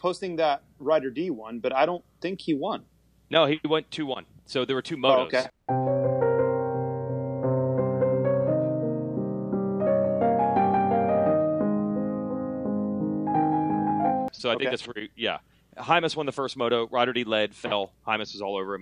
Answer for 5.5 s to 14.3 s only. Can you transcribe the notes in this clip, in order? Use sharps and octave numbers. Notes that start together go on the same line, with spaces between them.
C3 G5
C#5
C3 C5
A#4
C4 C5
C3
C3
C3
G3 C5
C5
C3
C#5
D#3 D#5
A#3
G3
G3
D#5
G3 C#5
D#5
A#3 F5
G#5
G3 G5
G5
A#3 F5
D#5
D#3 D#5
G#3
C4
C4
G#3
D#3
G#5
D#3 G5
G#5
G#3 G#5
G#5
F5
C4 G5